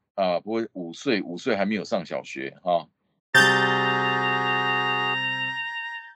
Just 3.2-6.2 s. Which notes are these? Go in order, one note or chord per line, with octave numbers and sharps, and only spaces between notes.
C3 G3 F#4 G#4 A#5 G6 A6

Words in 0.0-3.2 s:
啊，不会五岁五岁还没有上小学啊。